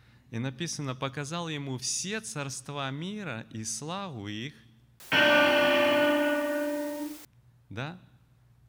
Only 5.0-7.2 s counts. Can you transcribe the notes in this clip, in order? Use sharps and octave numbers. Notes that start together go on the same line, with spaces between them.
D4 D#4